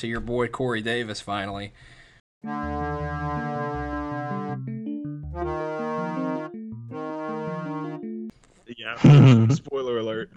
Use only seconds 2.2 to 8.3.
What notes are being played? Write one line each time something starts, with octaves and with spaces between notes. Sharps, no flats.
D3 A3
D#2
D#3
D#2
D#3
A#3
C3
C2
D4
C3
G3
C3
A3
D4
D3
D2
F3
D#3 F4
A#4
A#3
F3
C4
F4
A3
A#2
D#3 C4
D#4
A3
F3
D4
F4
A3